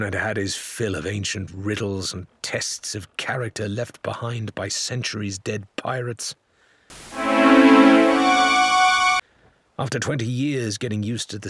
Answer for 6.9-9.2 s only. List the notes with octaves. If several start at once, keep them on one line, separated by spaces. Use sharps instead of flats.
A3 C4 C#4 E4
F#5 C#6 D6